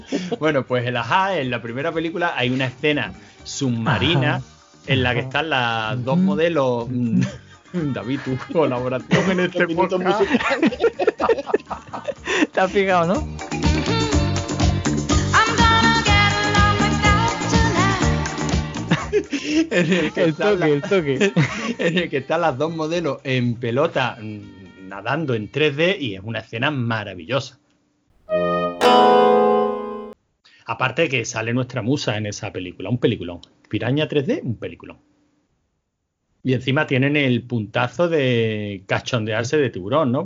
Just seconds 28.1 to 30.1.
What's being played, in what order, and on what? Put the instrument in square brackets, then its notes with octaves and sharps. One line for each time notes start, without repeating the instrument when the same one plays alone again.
[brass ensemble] F2 D#5
[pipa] B2 E3 B3 [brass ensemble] A3 G#4 C5